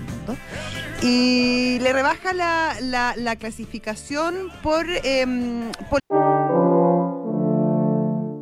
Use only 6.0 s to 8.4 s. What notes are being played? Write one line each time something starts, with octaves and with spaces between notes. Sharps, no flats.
D3 D4 D#4 G4
F3 C#4 B4
D3 F3 A3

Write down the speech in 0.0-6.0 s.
mundo. Y le rebaja la, la- la clasificación por, em, por